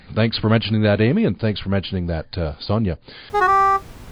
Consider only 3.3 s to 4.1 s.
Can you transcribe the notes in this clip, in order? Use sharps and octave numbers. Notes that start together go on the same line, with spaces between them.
G#4
F#4
G4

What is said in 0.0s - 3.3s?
Thanks for mentioning that, Amy, and thanks for mentioning that, uh, Sonia.